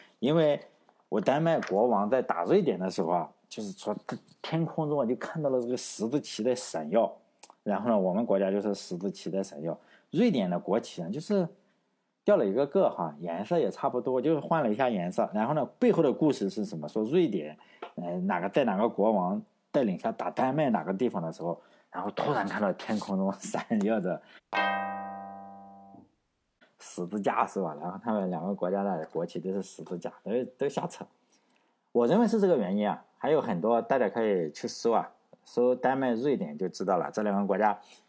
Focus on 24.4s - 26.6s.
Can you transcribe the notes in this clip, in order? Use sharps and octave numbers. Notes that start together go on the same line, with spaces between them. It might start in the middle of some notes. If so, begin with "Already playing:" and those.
G2 D#4 C5